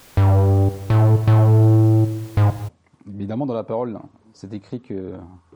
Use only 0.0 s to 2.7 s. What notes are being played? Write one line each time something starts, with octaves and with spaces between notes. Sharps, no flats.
G2
A2
A2
G#2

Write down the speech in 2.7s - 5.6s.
Évidemment, dans la parole, c'est écrit que